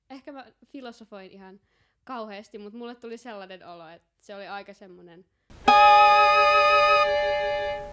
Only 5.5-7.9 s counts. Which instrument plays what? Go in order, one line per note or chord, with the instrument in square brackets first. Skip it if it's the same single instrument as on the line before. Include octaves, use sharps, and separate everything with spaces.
[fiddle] G#4 D5 [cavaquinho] G#5 [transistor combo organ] D#6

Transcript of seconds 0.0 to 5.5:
Ehkä mä filosofoin ihan kauheasti, mutta mulle tuli sellainen olo, että se oli aika semmoinen